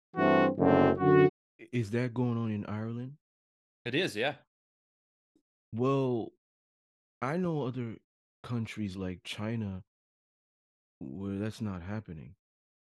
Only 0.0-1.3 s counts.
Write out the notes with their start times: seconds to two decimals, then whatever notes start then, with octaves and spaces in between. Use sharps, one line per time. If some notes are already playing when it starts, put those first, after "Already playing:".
0.15 G2 E3 A3 C4 F#4
0.57 F#1 F#2 D3 A3 C4
0.98 F#2 D3 F#4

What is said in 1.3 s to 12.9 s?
Is that going on in ireland? It is yeah. Well i know other countries like china where that's not happening.